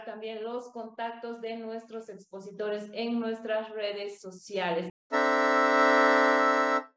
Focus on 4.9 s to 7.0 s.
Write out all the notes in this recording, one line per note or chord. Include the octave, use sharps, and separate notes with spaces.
C4 D4 A4 E5 A#5 E6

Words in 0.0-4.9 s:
también los contactos de nuestros expositores en nuestras redes sociales.